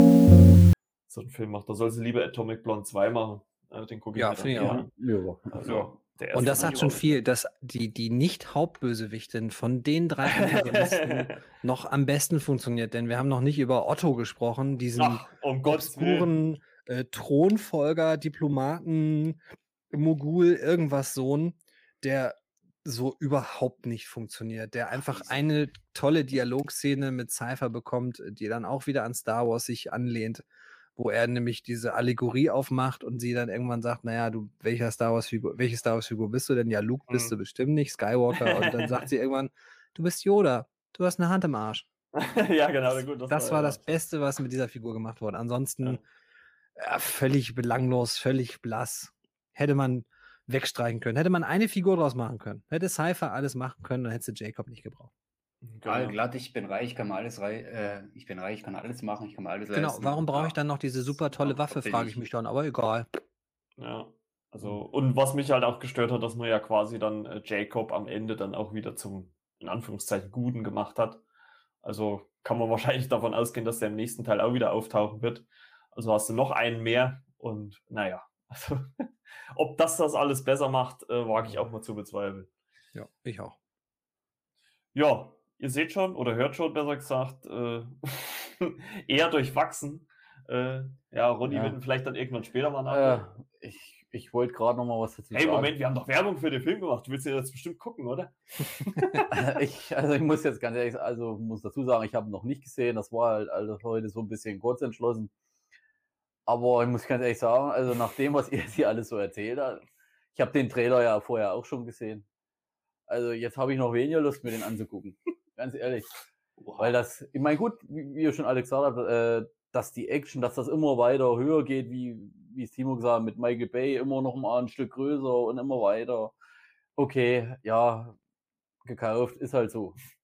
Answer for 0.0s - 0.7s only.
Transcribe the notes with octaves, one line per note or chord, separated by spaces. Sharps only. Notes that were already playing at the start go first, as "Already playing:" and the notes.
Already playing: F3 A#3 C#4
F#2 F3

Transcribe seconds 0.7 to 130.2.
so einen Film macht. Da soll sie lieber Atomic Blonde 2 machen. Äh, den gucke ich Ja, mir ich auch. an. Ja. Also, der Und das hat schon auch- viel, dass die, die Nicht-Hauptbösewichtin von den drei Protagonisten noch am besten funktioniert, denn wir haben noch nicht über Otto gesprochen, diesen Ach, um obskuren äh, Thronfolger, Diplomaten, Mogul, irgendwas Sohn, der so überhaupt nicht funktioniert, der einfach eine tolle Dialogszene mit Cypher bekommt, die dann auch wieder an Star Wars sich anlehnt, wo er nämlich diese Allegorie aufmacht und sie dann irgendwann sagt, naja, du, welcher Star Wars Figur, welche Star Wars Figur bist du denn? Ja, Luke bist Mhm. du bestimmt nicht, Skywalker. Und dann sagt sie irgendwann, du bist Yoda, du hast eine Hand im Arsch. ja, genau, gut. Das war ja- das Beste, was mit dieser Figur gemacht wurde. Ansonsten ja, völlig belanglos, völlig blass. Hätte man wegstreichen können. Hätte man eine Figur draus machen können. Hätte Cypher alles machen können, dann hätte sie Jacob nicht gebraucht. All Genau. glatt, ich bin reich, kann mal alles rei äh, ich bin reich, kann alles machen, ich kann mal alles Genau, leisten. warum brauche ich dann noch diese super tolle Waffe, frage ich ich mich dann, aber egal. Ja. Also, und was mich halt auch gestört hat, dass man ja quasi dann äh, Jacob am Ende dann auch wieder zum, in Anführungszeichen, Guten gemacht hat. Also kann man wahrscheinlich davon ausgehen, dass der im nächsten Teil auch wieder auftauchen wird. Also hast du noch einen mehr und naja, also ob das das alles besser macht, äh, wage ich auch mal zu bezweifeln. Ja, ich auch. Ja, ihr seht schon oder hört schon, besser gesagt, äh, eher durchwachsen. Äh, ja, Ronny Ja. wird vielleicht dann irgendwann später mal Äh, nach. ich ich wollte gerade noch mal was dazu Hey, sagen. Moment, wir haben doch Werbung für den Film gemacht. Du willst ja jetzt bestimmt gucken, oder? ich, also ich muss jetzt ganz ehrlich, also muss dazu sagen, ich habe ihn noch nicht gesehen. Das war halt also heute so ein bisschen kurz entschlossen. Aber ich muss ganz ehrlich sagen, also nach dem, was ihr hier alles so erzählt habt, ich habe den Trailer ja vorher auch schon gesehen. Also jetzt habe ich noch weniger Lust, mir den anzugucken. Ganz ehrlich. Weil das, ich meine, gut, wie, wie ihr schon Alex gesagt habt, äh, dass die Action, dass das immer weiter höher geht, wie, wie es Timo gesagt hat, mit Michael Bay immer noch mal ein Stück größer und immer weiter. Okay, ja, gekauft, ist halt so.